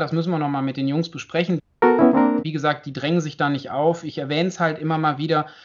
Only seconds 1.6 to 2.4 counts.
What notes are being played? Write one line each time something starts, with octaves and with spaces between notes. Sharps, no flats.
B3 F#4 A4 A#4
B3 C#4 E4
A#3 C4 D4 A#4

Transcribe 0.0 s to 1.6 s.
Das müssen wir nochmal mit den Jungs besprechen.